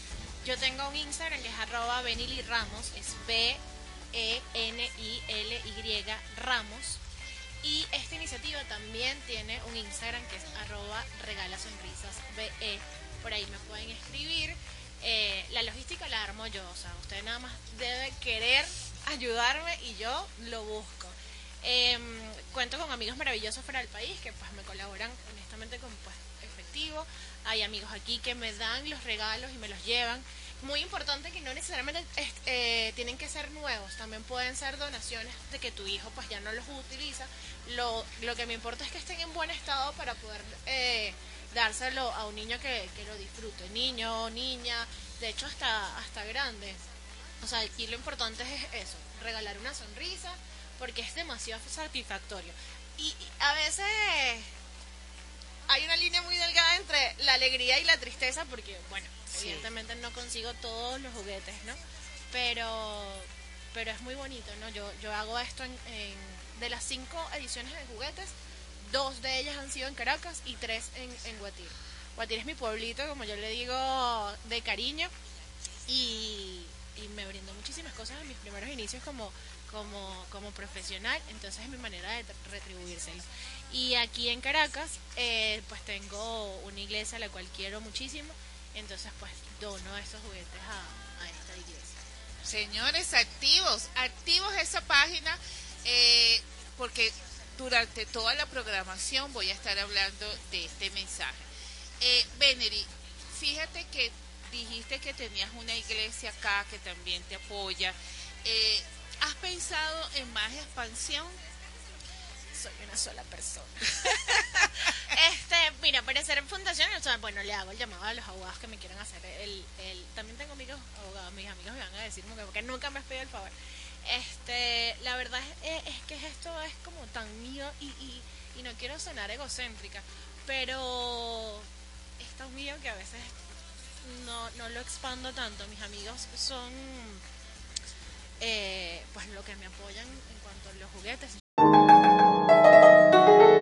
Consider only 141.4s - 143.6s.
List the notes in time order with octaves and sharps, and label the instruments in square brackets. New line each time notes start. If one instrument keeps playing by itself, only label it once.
[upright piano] D#2 D#3 G#3 A5
G#5
G#5
G#5
G#5
E5
D#5
E5
D#5
F#4
G#4
A4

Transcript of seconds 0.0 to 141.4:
yo tengo un Instagram que es arroba Benily Ramos, es B-E-N-I-L-Y Ramos. Y esta iniciativa también tiene un Instagram que es arroba regala sonrisas BE. Por ahí me pueden escribir. Eh, la logística la armo yo, o sea, usted nada más debe querer ayudarme y yo lo busco. Em, cuento con amigos maravillosos fuera del país que pues me colaboran honestamente con pues efectivo. Hay amigos aquí que me dan los regalos y me los llevan. Muy importante que no necesariamente eh, tienen que ser nuevos, también pueden ser donaciones de que tu hijo pues ya no los utiliza. Lo, lo que me importa es que estén en buen estado para poder eh, dárselo a un niño que, que lo disfrute, niño, niña, de hecho hasta, hasta grandes. O sea, aquí lo importante es eso, regalar una sonrisa, porque es demasiado satisfactorio. Y, a veces hay una línea muy delgada entre la alegría y la tristeza, porque, bueno, evidentemente no consigo todos los juguetes, ¿no? Pero, pero es muy bonito, ¿no? Yo, yo hago esto en, de las cinco ediciones de juguetes, dos de ellas han sido en Caracas y tres en, en Guatir. Guatir es mi pueblito, como yo le digo, de cariño. Y, y me brindó muchísimas cosas en mis primeros inicios como, como, como profesional, entonces es mi manera de retribuírselo. Y aquí en Caracas, eh, pues tengo una iglesia a la cual quiero muchísimo, entonces pues dono estos juguetes a, esta iglesia. Señores, activos, activos esa página, eh, porque durante toda la programación voy a estar hablando de este mensaje. Eh, fíjate que dijiste que tenías una iglesia acá que también te apoya. Eh, ¿Has pensado en más expansión? Soy una sola persona. este, mira, para hacer fundación, bueno, le hago el llamado a los abogados que me quieran hacer el, el también tengo amigos abogados, mis amigos me van a decir porque nunca me has pedido el favor. Este, la verdad es, es que esto es como tan mío y, y, y no quiero sonar egocéntrica, pero es tan mío que a veces no, no lo expando tanto. Mis amigos son eh, pues lo que me apoyan en cuanto a los juguetes.